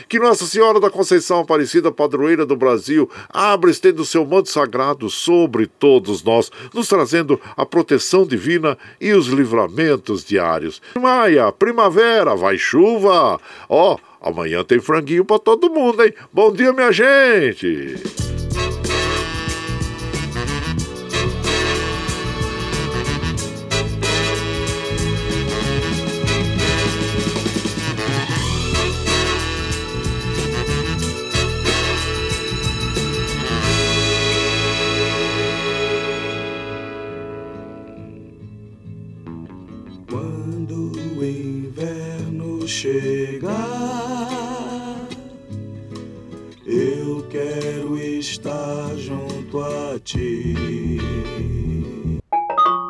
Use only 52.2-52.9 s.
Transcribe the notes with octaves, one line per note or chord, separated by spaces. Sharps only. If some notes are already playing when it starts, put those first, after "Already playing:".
F4 G#5
C#5 A#5
D#6
F4 C#6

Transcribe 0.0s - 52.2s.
Que Nossa Senhora da Conceição Aparecida, padroeira do Brasil, abra estendo o seu manto sagrado sobre todos nós, nos trazendo a proteção divina e os livramentos diários. Maia, primavera, vai chuva. Ó, amanhã tem franguinho para todo mundo, hein? Bom dia, minha gente! Ti.